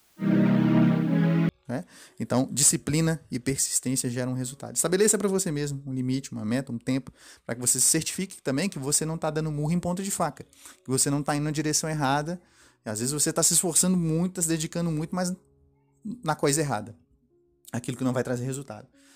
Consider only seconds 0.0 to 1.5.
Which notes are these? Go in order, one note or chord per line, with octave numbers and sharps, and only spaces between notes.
C3 E3 G3 A#3 D#4
E3 G#3 C#4